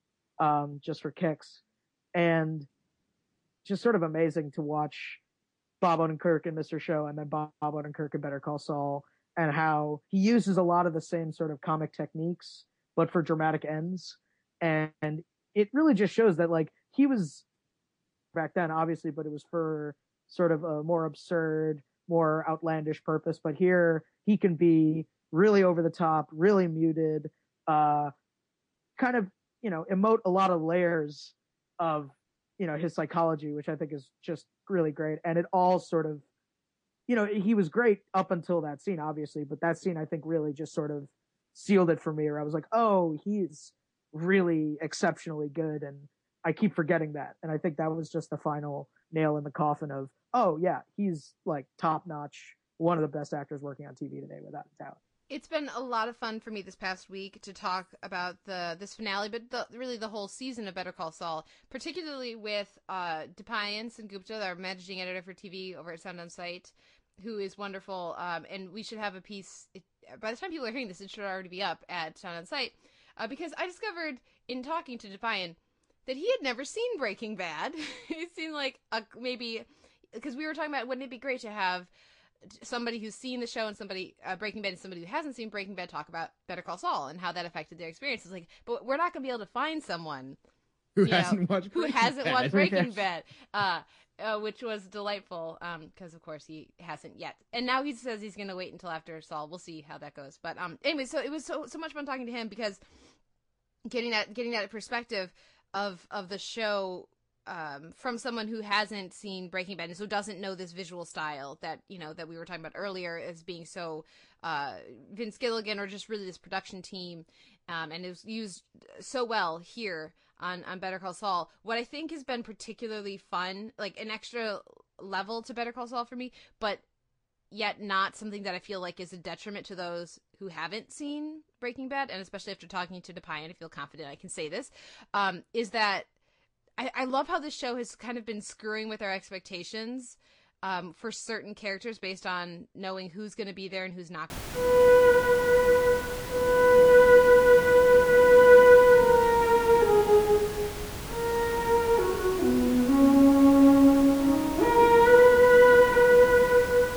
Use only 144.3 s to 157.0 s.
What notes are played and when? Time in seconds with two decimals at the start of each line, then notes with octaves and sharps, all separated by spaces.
144.57 B4
145.43 B4
146.31 B4
147.62 B4
148.06 B4
148.93 A#4
149.80 G#4
151.11 A#4
151.98 F#4
152.42 B3
152.87 C#4
154.17 D#4
154.61 A#4
155.05 B4
155.92 B4